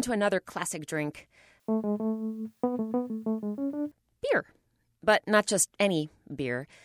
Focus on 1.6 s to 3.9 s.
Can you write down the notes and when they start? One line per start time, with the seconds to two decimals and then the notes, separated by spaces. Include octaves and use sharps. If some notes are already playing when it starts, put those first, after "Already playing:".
1.68 A3
1.84 G#3
2.00 A3
2.63 B3
2.79 A3
2.94 B3
3.10 A3
3.26 A3
3.42 G#3
3.58 C#4
3.73 D4